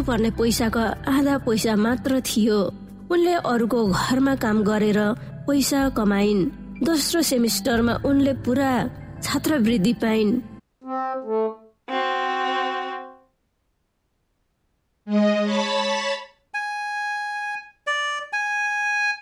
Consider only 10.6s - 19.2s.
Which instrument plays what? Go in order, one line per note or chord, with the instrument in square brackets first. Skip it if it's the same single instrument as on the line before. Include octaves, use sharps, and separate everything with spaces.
[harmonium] C4
A3
[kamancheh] C4 F#4
[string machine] G#3 D#5
C#5 A5 B5 A6 B6
[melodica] G#5
D5
G#5